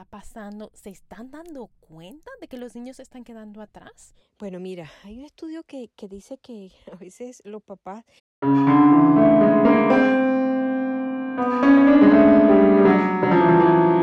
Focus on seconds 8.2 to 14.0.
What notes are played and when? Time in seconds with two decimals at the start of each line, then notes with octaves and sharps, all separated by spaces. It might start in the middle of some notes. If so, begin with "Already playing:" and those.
8.42 C#3
8.67 D3
8.92 E3
9.16 A3
9.41 G#3
9.65 A#3
9.90 C4
11.38 B3
11.63 C#4
11.77 C#4
11.87 D4
12.01 G#3
12.11 A3
12.49 G3
12.78 G3
12.85 F#3
13.23 F#3
13.31 F3
13.40 E3
13.49 F3
13.60 E3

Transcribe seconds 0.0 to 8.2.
pasando se están dando cuenta de que los niños se están quedando atrás? Bueno, mira, hay un estudio que, que dice que a veces los papás,